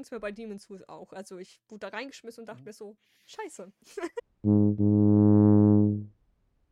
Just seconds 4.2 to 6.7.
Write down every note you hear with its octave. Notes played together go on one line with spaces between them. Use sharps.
G#2
G#2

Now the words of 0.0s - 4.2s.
es mir bei Demon's Souls auch. Also ich wurde da reingeschmissen und dachte Mhm. mir so, scheiße.